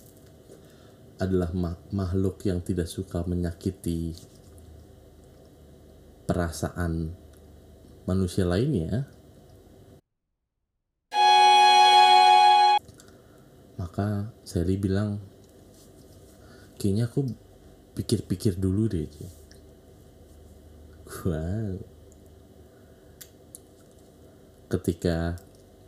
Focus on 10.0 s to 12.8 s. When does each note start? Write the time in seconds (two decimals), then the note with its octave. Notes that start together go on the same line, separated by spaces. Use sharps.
11.15 F#4 G#5